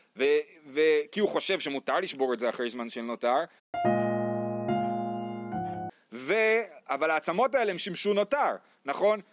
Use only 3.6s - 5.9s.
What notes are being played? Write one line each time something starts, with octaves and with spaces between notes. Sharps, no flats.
F5
A#2 G#3 D#5
A#2 G#3 F5
G#2 F3 G#3 F#5
F#5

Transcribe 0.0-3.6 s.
ו, ו, כי הוא חושב שמותר לשבור את זה אחרי זמן של נותר,